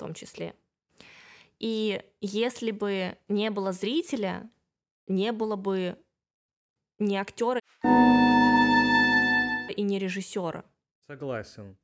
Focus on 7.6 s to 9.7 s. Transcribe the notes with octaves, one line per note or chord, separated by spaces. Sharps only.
G#1 B3 A5 A#5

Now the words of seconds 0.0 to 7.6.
том числе. И если бы не было зрителя, не было бы ни актера